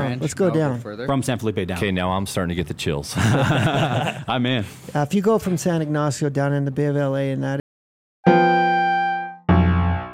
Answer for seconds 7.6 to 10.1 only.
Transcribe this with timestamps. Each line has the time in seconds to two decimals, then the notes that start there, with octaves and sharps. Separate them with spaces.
8.26 F3 B3 G5
9.49 B1 F2